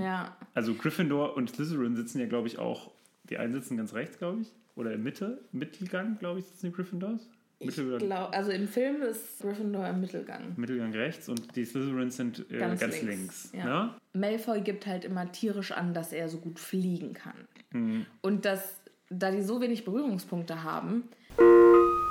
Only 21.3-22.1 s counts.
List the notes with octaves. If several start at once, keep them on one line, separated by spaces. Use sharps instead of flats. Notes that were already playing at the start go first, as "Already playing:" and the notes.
F4 A#4
D#6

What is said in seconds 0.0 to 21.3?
ja. Also Gryffindor und Slytherin sitzen ja, glaube ich, auch. Die einen sitzen ganz rechts, glaube ich. Oder im Mitte, Mittelgang, glaube ich, sitzen die Gryffindors. Ich Mittel oder glaub, also im Film ist Gryffindor im Mittelgang. Mittelgang rechts und die Slytherins sind äh, ganz, Ganz links. links, ja. ne? Malfoy gibt halt immer tierisch an, dass er so gut fliegen kann. Mhm. Und das da die so wenig Berührungspunkte haben,